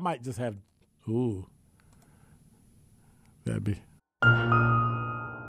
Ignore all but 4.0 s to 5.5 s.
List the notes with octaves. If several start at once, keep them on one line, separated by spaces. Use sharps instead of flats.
A#2 F6
D#6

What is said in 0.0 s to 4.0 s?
might just have. Ooh, that'd be